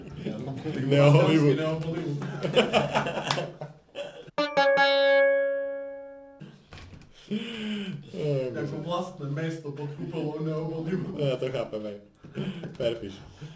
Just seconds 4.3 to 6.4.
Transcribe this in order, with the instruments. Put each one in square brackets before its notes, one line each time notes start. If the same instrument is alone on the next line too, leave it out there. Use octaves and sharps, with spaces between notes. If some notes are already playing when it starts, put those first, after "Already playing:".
[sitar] D4
C#4
C#4